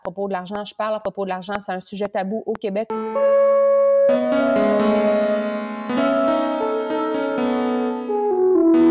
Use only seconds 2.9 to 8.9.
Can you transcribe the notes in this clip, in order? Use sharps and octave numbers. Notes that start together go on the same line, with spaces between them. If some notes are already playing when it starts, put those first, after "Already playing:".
Already playing: A3 A4
C#5
B3 D#5
C#4
E5
G#3
D#5
A3
D#5
B3
C#4 E5
D#4
A4
D#4 A4
C#4
B3
G#4
F#4
E4
B3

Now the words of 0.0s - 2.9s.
propos de l'argent, je parle à propos de l'argent, c'est un sujet tabou au Québec